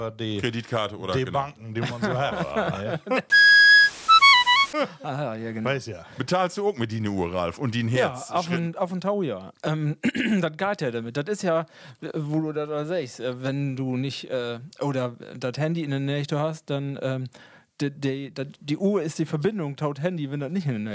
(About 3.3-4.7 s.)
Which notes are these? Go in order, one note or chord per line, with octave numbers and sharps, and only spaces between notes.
G#6
E6
C#6
B5
B5
C#6